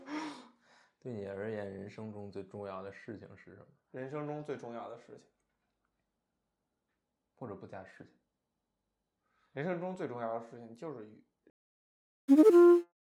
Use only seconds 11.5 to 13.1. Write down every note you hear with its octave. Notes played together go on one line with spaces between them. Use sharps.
C#4
D#4
A4
F4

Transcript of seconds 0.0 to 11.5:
对你而言，人生中最重要的事情是什么？人生中最重要的事情，或者不加事情。人生中最重要的事情就是与